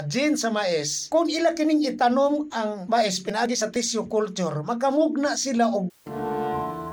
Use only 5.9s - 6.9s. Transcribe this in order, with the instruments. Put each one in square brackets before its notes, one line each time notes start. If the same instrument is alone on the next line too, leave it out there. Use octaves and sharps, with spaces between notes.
[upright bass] C#2 [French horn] D3 [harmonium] A3 A#3 F4
[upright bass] E2 [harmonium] E4 [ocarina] C6